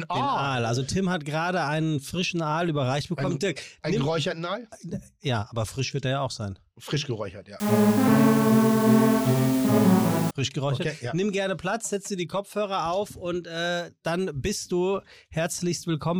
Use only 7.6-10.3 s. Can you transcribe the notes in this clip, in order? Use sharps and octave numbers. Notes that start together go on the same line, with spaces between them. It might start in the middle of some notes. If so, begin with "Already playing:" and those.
Already playing: G#3
A2
C4
C#3 A3
C3
C3
C3
A2 G#3
F#3
E3